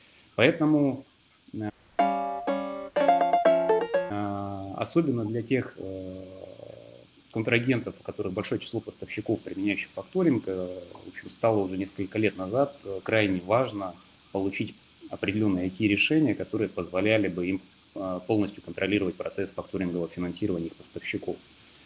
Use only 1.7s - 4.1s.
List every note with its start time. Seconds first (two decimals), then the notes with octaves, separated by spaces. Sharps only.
1.99 G3 C#4 F5
2.47 G3 C#4
2.96 F3 D5
3.00 C#4
3.08 F5
3.21 F5
3.33 F5
3.45 F3 C#4 E5
3.69 A4
3.81 A#4
3.94 F3 C#5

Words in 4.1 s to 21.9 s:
особенно для тех контрагентов, у которых большое число поставщиков, применяющих факторинг, в общем, стало уже несколько лет назад крайне важно получить определенные IT-решения, которые позволяли бы им а, полностью контролировать процесс факторингового финансирования их поставщиков.